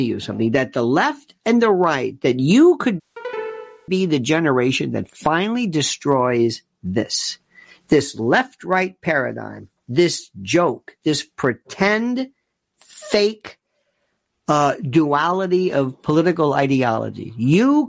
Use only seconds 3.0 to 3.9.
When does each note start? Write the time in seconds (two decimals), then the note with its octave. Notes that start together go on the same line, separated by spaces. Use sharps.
3.16 A#4
3.25 B4
3.33 A4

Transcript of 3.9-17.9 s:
be the generation that finally destroys this, this left right paradigm, this joke, this pretend fake uh, duality of political ideology. You